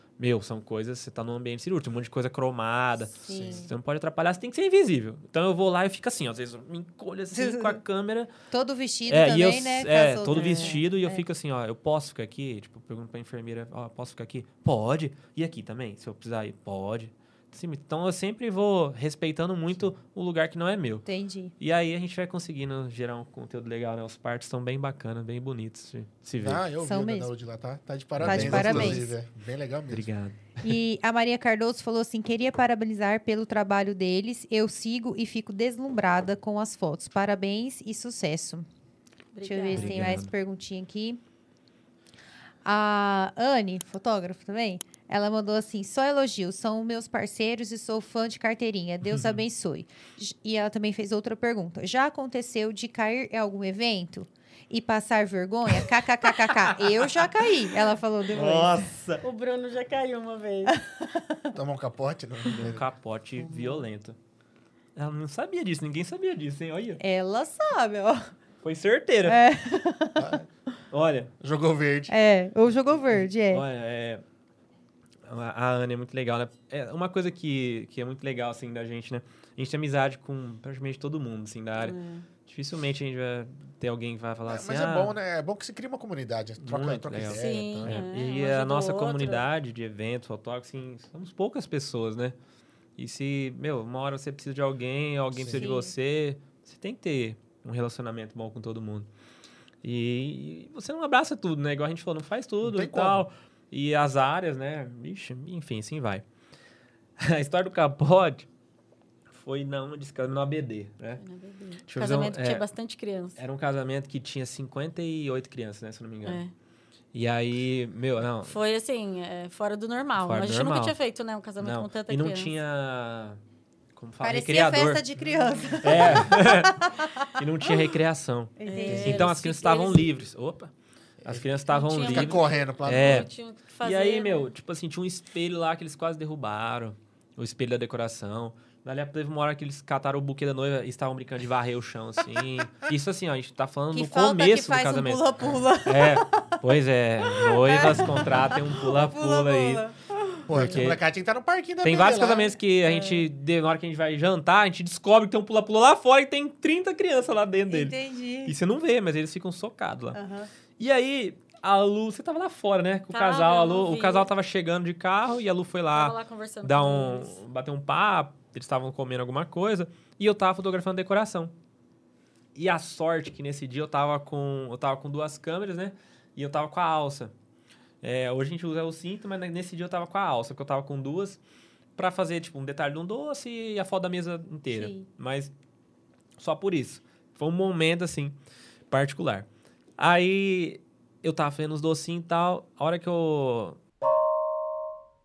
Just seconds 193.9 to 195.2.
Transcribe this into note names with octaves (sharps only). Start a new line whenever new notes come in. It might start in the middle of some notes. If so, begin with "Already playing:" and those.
C#5 D#5 A#5 C6 C#6